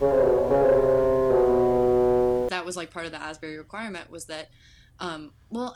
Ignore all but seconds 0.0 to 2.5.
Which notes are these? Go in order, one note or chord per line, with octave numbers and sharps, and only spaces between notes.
C#3
C3
B2
C#3
C3
B2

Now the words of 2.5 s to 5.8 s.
that was like part of the Asbury requirement was that. Um, well,